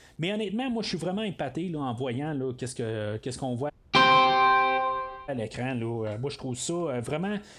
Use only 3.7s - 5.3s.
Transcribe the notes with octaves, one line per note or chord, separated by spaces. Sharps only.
G4 C5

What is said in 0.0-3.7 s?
Mais honnêtement, moi, je suis vraiment épaté là, en voyant qu'est-ce, que, qu'est-ce qu'on voit